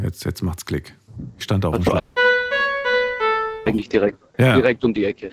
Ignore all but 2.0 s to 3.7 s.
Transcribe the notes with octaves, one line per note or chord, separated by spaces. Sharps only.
B4
C#5
B4
A4